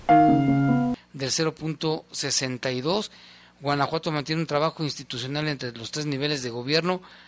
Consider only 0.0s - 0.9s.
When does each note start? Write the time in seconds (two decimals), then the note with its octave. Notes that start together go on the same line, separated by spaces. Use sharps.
0.09 D#3 F5
0.28 C#3
0.48 C#3
0.68 B3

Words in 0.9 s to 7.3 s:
del 0.62. Guanajuato mantiene un trabajo institucional entre los tres niveles de gobierno